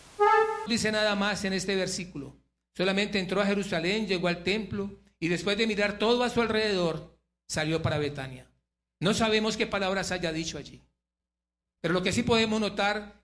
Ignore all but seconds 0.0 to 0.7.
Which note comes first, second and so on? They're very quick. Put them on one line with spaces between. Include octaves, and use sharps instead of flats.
G#4 A4 A5